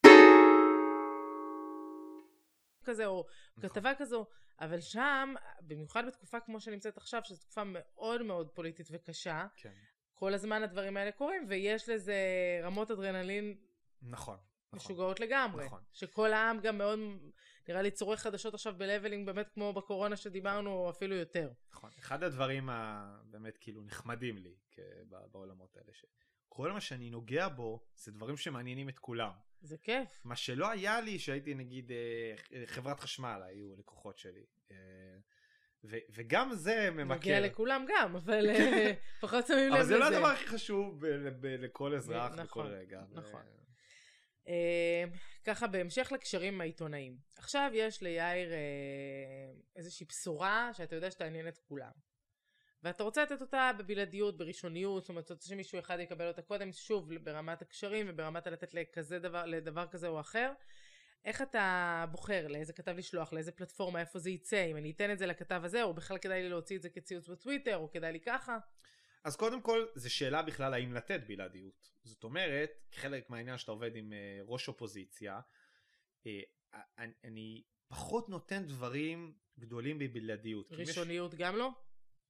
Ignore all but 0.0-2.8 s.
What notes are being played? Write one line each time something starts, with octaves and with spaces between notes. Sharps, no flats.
D#4 F#4 G#4 A4 C#5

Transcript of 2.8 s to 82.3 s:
כזה, או נכון. כתבה כזו. אבל שם, במיוחד בתקופה כמו שנמצאת עכשיו, שזו תקופה מאוד מאוד פוליטית וקשה, כן, כל הזמן הדברים האלה קורים, ויש לזה רמות אדרנלין נכון. נכון. משוגעות לגמרי. נכון. שכל העם גם מאוד, נראה לי צורך חדשות עכשיו בלבלינג באמת כמו בקורונה שדיברנו, אפילו יותר. נכון. אחד הדברים הבאמת כאילו נחמדים לי בעולמות האלה, שכל מה שאני נוגע בו זה דברים שמעניינים את כולם. זה כיף. מה שלא היה לי שהייתי נגיד אה, חברת חשמל היו לקוחות שלי. אה, ו- וגם זה ממכר. מגיע לכולם גם, אבל אה, פחות שמים לב אבל לזה. זה לא הדבר הכי חשוב ב- ב- לכל אזרח נכון, בכל רגע. ו- נכון. אה, ככה בהמשך לקשרים עם העיתונאים. עכשיו יש ליאיר אה, איזושהי בשורה שאתה יודע שתעניין את כולם. ואתה רוצה לתת אותה בבלעדיות, בראשוניות, זאת אומרת, אתה רוצה שמישהו אחד יקבל אותה קודם, שוב, ברמת הקשרים וברמת לתת לכזה דבר, לדבר כזה או אחר. איך אתה בוחר לאיזה כתב לשלוח, לאיזה פלטפורמה, איפה זה יצא, אם אני אתן את זה לכתב הזה, או בכלל כדאי לי להוציא את זה כציוץ בטוויטר, או כדאי לי ככה? אז קודם כל, זו שאלה בכלל האם לתת בלעדיות. זאת אומרת, חלק מהעניין שאתה עובד עם אה, ראש אופוזיציה, אה, אני, אני פחות נותן דברים גדולים בבלעדיות. אם יש- ראשוניות גם לא?